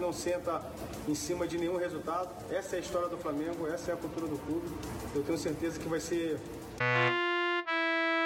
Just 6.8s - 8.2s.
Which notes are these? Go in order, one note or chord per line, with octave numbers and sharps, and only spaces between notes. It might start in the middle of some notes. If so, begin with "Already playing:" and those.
Already playing: B2 B3
F4
E4